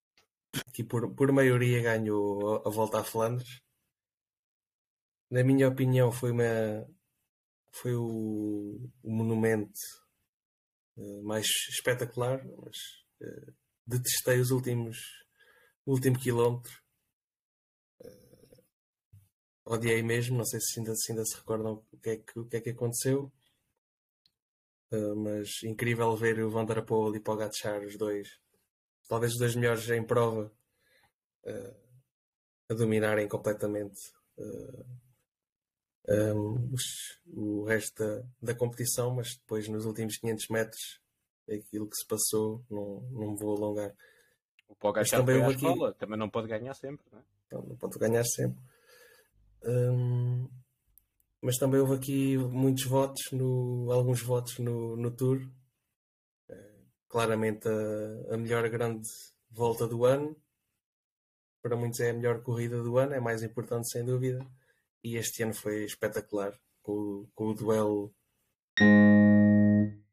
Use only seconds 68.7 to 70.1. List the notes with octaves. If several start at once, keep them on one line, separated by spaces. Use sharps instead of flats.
G#2 A#6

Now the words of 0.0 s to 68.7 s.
aqui por, por maioria ganhou a volta a Flandres. Na minha opinião foi uma foi o, o monumento uh, mais espetacular, mas uh, detestei os últimos o último quilómetro. Uh, odiei mesmo, não sei se ainda, se ainda se recordam o que é que, o que, é que aconteceu. Mas incrível ver o Van der Poel e Pogacar, os dois talvez os dois melhores em prova uh, a dominarem completamente uh, eh, um, os, o resto da, da, competição, mas depois nos últimos 500 metros aquilo que se passou não, não vou alongar. O Pogacar também aqui... escola, também não pode ganhar sempre, não é? Não, não pode ganhar sempre. Um, mas também houve aqui muitos votos, no, alguns votos no, no Tour claramente a, a melhor grande volta do ano. Para muitos é a melhor corrida do ano, é mais importante sem dúvida. E este ano foi espetacular com, com o duelo